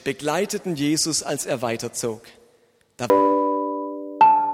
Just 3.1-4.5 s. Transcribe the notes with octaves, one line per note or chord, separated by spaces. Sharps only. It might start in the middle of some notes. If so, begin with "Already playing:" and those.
Already playing: D4 G4 B4 D5 B5
A5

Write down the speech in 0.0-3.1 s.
begleiteten Jesus, als er weiterzog. Da